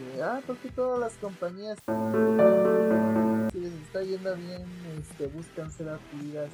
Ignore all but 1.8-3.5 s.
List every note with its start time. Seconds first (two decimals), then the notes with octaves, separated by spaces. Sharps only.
1.88 A2
2.14 A3
2.39 F#3 D5
2.65 A3
2.91 A2
3.16 A2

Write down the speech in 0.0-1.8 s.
de, ah, porque todas las compañías